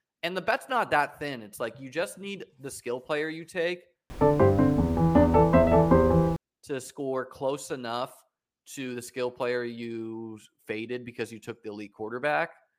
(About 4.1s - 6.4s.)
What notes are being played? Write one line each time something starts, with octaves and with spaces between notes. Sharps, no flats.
D3 A4 D5
G2 G4 C5
D3 C4
E2
E3
E2 D4
E3 A4 D5
E2 C5 E5
E5
E3 A4 D5
E2 G4 C5
E3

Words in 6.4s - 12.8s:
to score close enough to the skill player you faded because you took the elite quarterback.